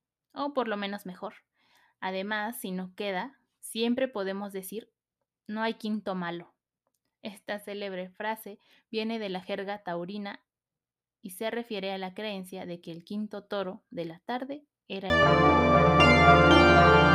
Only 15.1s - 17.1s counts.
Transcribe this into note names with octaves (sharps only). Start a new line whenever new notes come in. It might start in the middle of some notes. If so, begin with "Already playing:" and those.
Already playing: E2 D5
D3 F3
E2
D3 F3
E2 F5
D3 F3
E2 G5
D3 F3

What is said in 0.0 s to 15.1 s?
O por lo menos mejor. Además, si no queda, siempre podemos decir no hay quinto malo. Esta célebre frase viene de la jerga taurina y se refiere a la creencia de que el quinto toro de la tarde era